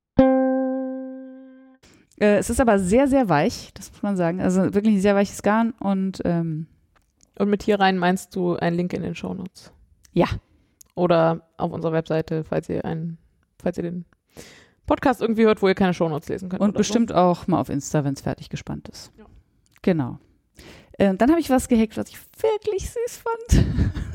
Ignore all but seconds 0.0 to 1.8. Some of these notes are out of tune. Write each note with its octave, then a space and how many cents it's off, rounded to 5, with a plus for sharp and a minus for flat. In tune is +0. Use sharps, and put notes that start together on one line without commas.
C4 +0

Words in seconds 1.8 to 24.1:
Äh, es ist aber sehr, sehr weich, das muss man sagen. Also wirklich ein sehr weiches Garn und ähm, Und mit hier rein meinst du einen Link in den Shownotes? Ja. Oder auf unserer Webseite, falls ihr einen, falls ihr den Podcast irgendwie hört, wo ihr keine Shownotes lesen könnt. Und bestimmt auch mal auf Insta, wenn es fertig gespannt ist. Ja. Genau. Äh, dann habe ich was gehackt, was ich wirklich süß fand.